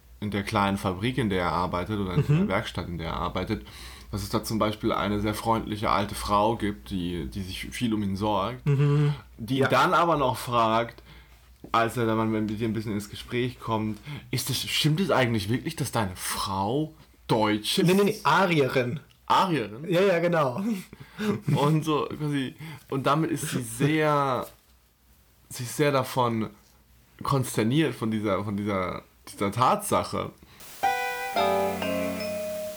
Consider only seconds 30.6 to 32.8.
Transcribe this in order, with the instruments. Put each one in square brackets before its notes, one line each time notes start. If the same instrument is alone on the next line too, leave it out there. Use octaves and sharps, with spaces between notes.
[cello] B4 [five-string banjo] F#5 [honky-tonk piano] G5
[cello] F#2 A3 [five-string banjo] B3 A4 F5 [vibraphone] G4 D5 G#5
[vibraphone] C#4 D#5 [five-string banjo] C5
[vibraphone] D#5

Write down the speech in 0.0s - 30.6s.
in der kleinen Fabrik, in der er arbeitet, oder in mhm. der Werkstatt, in der er arbeitet, dass es da zum Beispiel eine sehr freundliche alte Frau gibt, die, die sich viel um ihn sorgt, mhm. die ja. dann aber noch fragt, als er dann mit dir ein bisschen ins Gespräch kommt, ist das, stimmt es eigentlich wirklich, dass deine Frau Deutsch ist? Nee, nee, nee, Arierin. Arierin? Ja, ja, genau. Und so quasi, und damit ist sie sehr, sie ist sehr davon konsterniert von dieser, von dieser, dieser Tatsache,